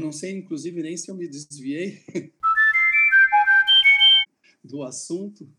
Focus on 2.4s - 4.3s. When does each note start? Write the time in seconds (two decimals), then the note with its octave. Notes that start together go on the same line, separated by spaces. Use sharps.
2.43 E6
2.56 A6
2.74 C7
2.93 D7
3.11 G6
3.32 G#5
3.46 G6
3.68 G7
3.84 C#7
4.00 G7